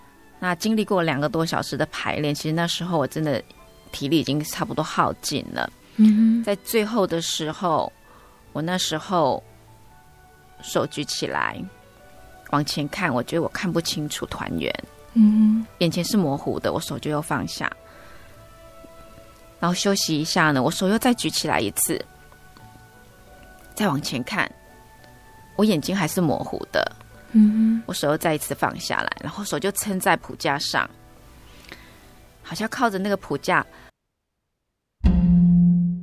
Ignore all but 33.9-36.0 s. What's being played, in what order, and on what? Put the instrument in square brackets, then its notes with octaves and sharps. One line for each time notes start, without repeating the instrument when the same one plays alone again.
[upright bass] F3 G3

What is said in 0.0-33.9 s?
那经历过两个多小时的排练，其实那时候我真的。体力已经差不多耗尽了，嗯，在最后的时候，我那时候手举起来往前看，我觉得我看不清楚团员，嗯，眼前是模糊的，我手就又放下，然后休息一下呢，我手又再举起来一次，再往前看，我眼睛还是模糊的，嗯，我手又再一次放下来，然后手就撑在谱架上，好像靠着那个谱架。